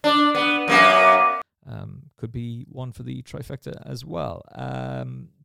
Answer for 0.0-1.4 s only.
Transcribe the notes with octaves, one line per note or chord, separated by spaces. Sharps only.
D4
B3
F#2 A#3 B3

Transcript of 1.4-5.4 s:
um, could be one for the trifecta as well. Um,